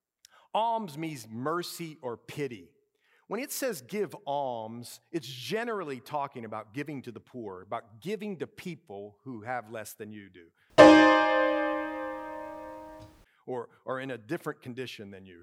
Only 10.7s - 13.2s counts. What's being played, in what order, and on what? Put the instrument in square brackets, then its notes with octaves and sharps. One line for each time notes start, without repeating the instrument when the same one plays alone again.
[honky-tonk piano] D#4 C5 D5 G#5